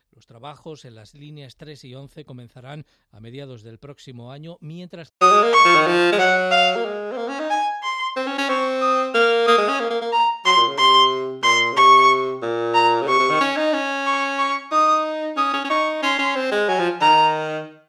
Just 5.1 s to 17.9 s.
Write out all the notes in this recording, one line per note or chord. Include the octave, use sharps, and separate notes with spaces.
F#3 D#6
G#3
A#3
C#6
F3
D#3
F3
G#3
F#3 F#5
F5
A#3
G#3
C4
A#3
C#4
D#4
G#5
C6
C4
C#4
C#4
C4 C#6
D#6
A#3 F6
A#3 D#6
G#3
C#4
A#3
A#3
A#3
A#5
F#3 C6
A#2
C#3
C3 C6
A#2 C6
C#3
C3 C#6
A#2
A#5
C#3
C3 C#6
C3
D#3
C#4
D#4
C#4
C#6
C#6
D#4 D#6
C#4 D#6
C#4
C#4
D#4 C#6
C#4 C6
C#4
C4
G#3
F#3 G#5
F3
D#3 A#5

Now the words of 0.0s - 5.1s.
Los trabajos en las líneas 3 y 11 comenzarán a mediados del próximo año, mientras